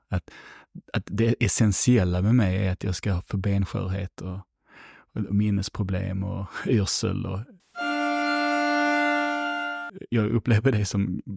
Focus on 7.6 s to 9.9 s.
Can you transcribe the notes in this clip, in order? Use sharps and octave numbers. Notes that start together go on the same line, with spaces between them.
D4 F5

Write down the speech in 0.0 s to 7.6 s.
Att, att det essentiella med mig är att jag ska få benskörhet och, minnesproblem och yrsel och